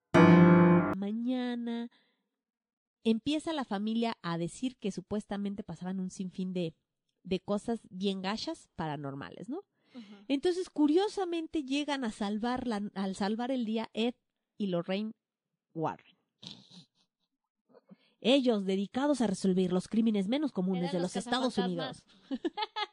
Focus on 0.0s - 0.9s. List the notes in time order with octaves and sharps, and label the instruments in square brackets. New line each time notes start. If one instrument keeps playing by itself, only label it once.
[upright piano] G#1 G2 E3 [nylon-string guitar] F3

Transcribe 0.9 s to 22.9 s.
mañana. Empieza la familia a decir que supuestamente pasaban un sinfín de, de cosas bien gachas paranormales, ¿no? Entonces, curiosamente, llegan a salvar la, al salvar el día Ed y Lorraine Warren. Ellos, dedicados a resolver los crímenes menos comunes Eran de los Estados Unidos.